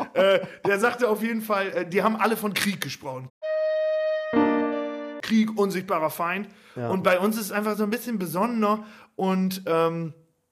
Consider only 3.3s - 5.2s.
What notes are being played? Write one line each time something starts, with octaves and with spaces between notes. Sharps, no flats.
D#5
A#3 D4
D5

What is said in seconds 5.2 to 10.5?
Krieg, unsichtbarer Feind. Ja. Und bei uns ist es einfach so ein bisschen besonderer und ähm,